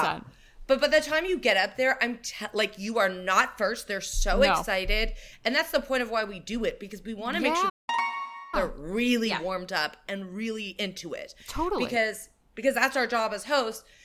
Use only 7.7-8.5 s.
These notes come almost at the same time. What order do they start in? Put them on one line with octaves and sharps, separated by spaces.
A#5 B5 C#6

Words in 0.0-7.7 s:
percent. But by the time you get up there, I'm te- like, you are not first. They're so No. excited. And that's the point of why we do it because we want to make sure